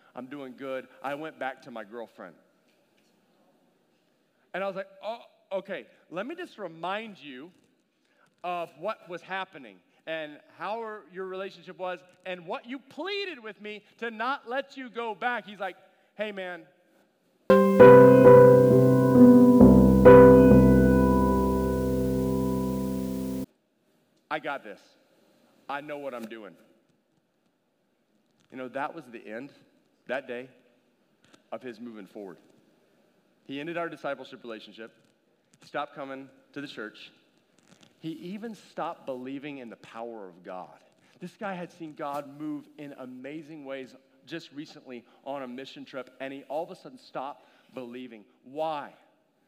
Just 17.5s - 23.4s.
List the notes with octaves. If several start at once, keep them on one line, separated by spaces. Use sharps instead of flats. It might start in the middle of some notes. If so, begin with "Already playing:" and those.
Already playing: G3 C5
C3 B4
C3 B4
C3
B3
C2
C3 B4
C2